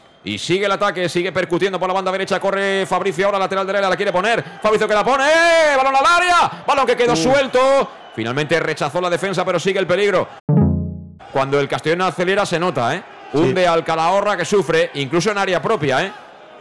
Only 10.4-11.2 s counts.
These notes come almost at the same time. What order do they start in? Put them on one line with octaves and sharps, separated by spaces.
D3 F3 G#3 F2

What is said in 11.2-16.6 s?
Cuando el Castellón acelera, se nota, ¿eh? Hunde al Calahorra que sufre, incluso en área propia, ¿eh?